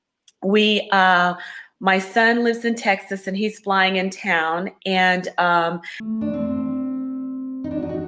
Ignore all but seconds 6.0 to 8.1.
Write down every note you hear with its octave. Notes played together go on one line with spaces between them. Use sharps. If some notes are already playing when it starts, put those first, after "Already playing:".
Already playing: A3
D4
C4
D#4
D4
F#4
D#4
F#4